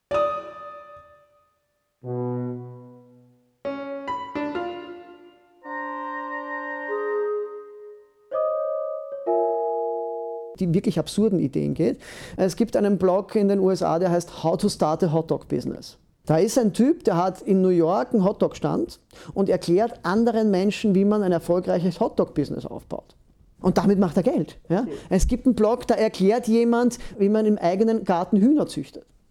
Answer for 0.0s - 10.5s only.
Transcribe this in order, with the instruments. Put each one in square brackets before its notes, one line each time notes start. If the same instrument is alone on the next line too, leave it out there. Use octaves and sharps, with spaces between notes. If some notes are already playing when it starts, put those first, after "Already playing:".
[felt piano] D5 D#6
[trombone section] B2
[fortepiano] C#4
B5
D4
F4
[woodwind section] D4 C5 A#5
[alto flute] G#4
[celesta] C5 C#5 D#5 D6 D#6
C#5
F4 A#4 E5 G#5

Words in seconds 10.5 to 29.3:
die wirklich absurden Ideen geht. Es gibt einen Blog in den USA, der heißt How to Start a Hot Dog Business. Da ist ein Typ, der hat in New York einen Hotdog-Stand und erklärt anderen Menschen, wie man ein erfolgreiches Hotdog-Business aufbaut. Und damit macht er Geld. Ja? Es gibt einen Blog, da erklärt jemand, wie man im eigenen Garten Hühner züchtet.